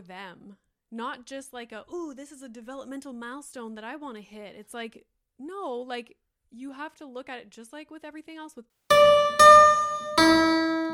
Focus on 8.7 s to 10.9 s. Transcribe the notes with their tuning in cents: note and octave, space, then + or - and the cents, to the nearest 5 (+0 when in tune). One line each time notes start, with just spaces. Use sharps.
D5 +0
D5 +45
E4 -30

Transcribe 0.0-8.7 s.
them, not just like a, ooh, this is a developmental milestone that I want to hit. It's like, no, like you have to look at it just like with everything else with